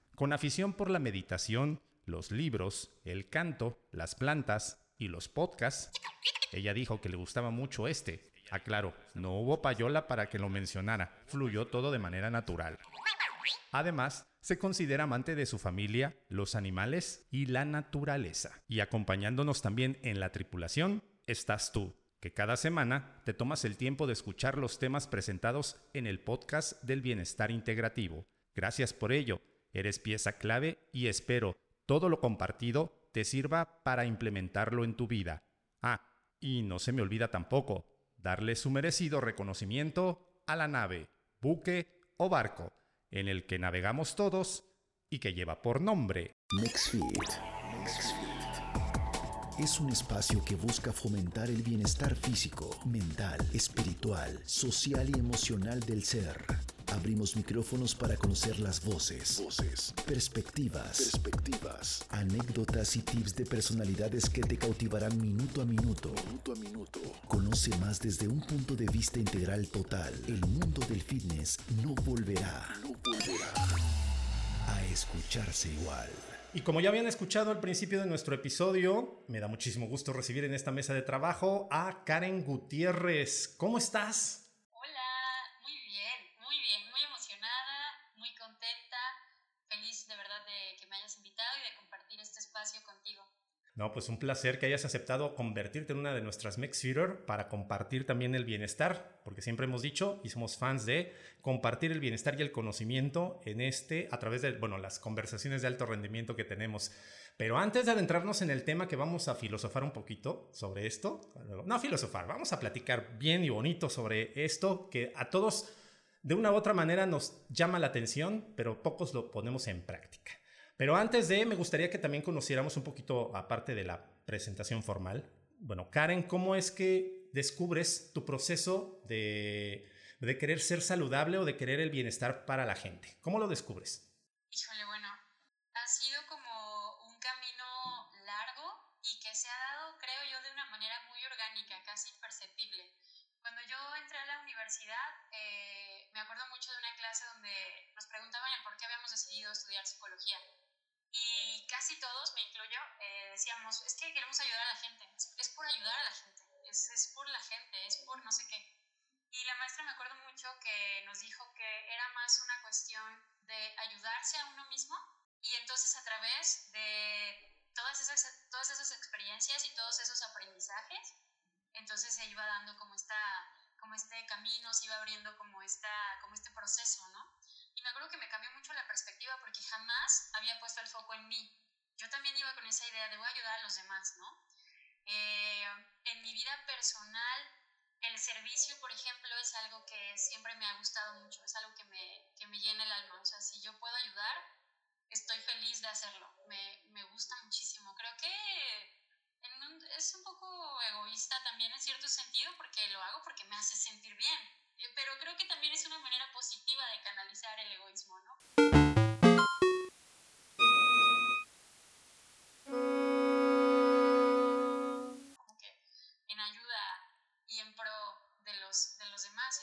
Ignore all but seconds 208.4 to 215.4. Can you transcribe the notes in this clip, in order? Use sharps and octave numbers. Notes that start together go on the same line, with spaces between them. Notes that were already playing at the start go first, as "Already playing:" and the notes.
D4 A#4
D2 D3 D4
A2
F3 A#3 G#4
C6 F6
F#4
D#6
B3 C#4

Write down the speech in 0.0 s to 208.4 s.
Con afición por la meditación, los libros, el canto, las plantas y los podcasts, ella dijo que le gustaba mucho este, Aclaro, no hubo payola para que lo mencionara, fluyó todo de manera natural. Además, se considera amante de su familia, los animales y la naturaleza. Y acompañándonos también en la tripulación estás tú, que cada semana te tomas el tiempo de escuchar los temas presentados en el podcast del bienestar integrativo. Gracias por ello, eres pieza clave y espero todo lo compartido te sirva para implementarlo en tu vida. Ah, y no se me olvida tampoco, darle su merecido reconocimiento a la nave, buque o barco en el que navegamos todos y que lleva por nombre MixFit. Es un espacio que busca fomentar el bienestar físico, mental, espiritual, social y emocional del ser Abrimos micrófonos para conocer las voces, voces, perspectivas, perspectivas, anécdotas y tips de personalidades que te cautivarán minuto a minuto. Minuto a minuto. Conoce más desde un punto de vista integral total. El mundo del fitness no volverá, no volverá a escucharse igual. Y como ya habían escuchado al principio de nuestro episodio, me da muchísimo gusto recibir en esta mesa de trabajo a Karen Gutiérrez. ¿Cómo estás? muy contenta, feliz de verdad de que me hayas invitado y de compartir este No, pues un placer que hayas aceptado convertirte en una de nuestras Mex para compartir también el bienestar, porque siempre hemos dicho y somos fans de compartir el bienestar y el conocimiento en este a través de, bueno, las conversaciones de alto rendimiento que tenemos. Pero antes de adentrarnos en el tema que vamos a filosofar un poquito sobre esto, no filosofar, vamos a platicar bien y bonito sobre esto que a todos de una u otra manera nos llama la atención, pero pocos lo ponemos en práctica. Pero antes de, me gustaría que también conociéramos un poquito, aparte de la presentación formal, bueno, Karen, ¿cómo es que descubres tu proceso de, de querer ser saludable o de querer el bienestar para la gente? ¿Cómo lo descubres? Híjole, bueno, ha sido como un camino largo y que se ha dado, creo yo, de una manera muy orgánica, casi imperceptible. Cuando yo entré a la universidad, eh, me acuerdo mucho de una clase donde nos preguntaban por qué habíamos decidido estudiar psicología. Y casi todos, me incluyo, eh, decíamos, es que queremos ayudar a la gente, es, por ayudar a la gente, es, es, por la gente, es por no sé qué. Y la maestra me acuerdo mucho que nos dijo que era más una cuestión de ayudarse a uno mismo y entonces a través de todas esas, todas esas experiencias y todos esos aprendizajes, entonces se iba dando como, esta, como este camino, se iba abriendo como, esta, como este proceso, ¿no? Y me acuerdo que me cambió mucho la perspectiva porque jamás había puesto el foco en mí. Yo también iba con esa idea de voy a ayudar a los demás, ¿no? Eh, en mi vida personal, el servicio, por ejemplo, es algo que siempre me ha gustado mucho, es algo que me, que me llena el alma. O sea, si yo puedo ayudar, estoy feliz de hacerlo. Me, me gusta muchísimo. Creo que es un poco egoísta también en cierto sentido porque lo hago porque me hace sentir bien pero creo que también es una manera positiva de canalizar el egoísmo, ¿no?